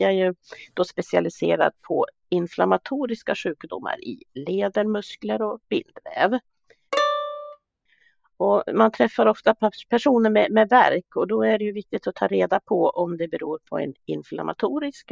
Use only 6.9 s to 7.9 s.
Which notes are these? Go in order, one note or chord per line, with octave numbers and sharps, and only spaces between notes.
C#5 D5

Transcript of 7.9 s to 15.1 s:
Och man träffar ofta personer med, med värk och då är det ju viktigt att ta reda på om det beror på en inflammatorisk